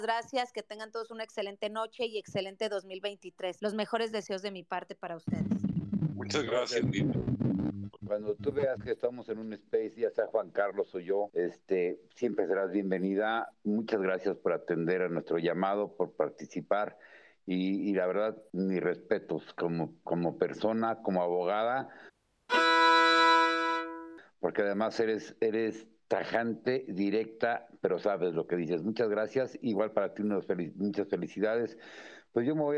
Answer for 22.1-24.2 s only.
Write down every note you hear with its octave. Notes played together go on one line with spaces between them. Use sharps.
E4 B4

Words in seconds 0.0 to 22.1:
gracias, que tengan todos una excelente noche y excelente 2023. Los mejores deseos de mi parte para ustedes. Muchas gracias, Cuando tú veas que estamos en un space, ya sea Juan Carlos o yo, este, siempre serás bienvenida. Muchas gracias por atender a nuestro llamado, por participar y, la verdad, mis respetos como, como persona, como abogada,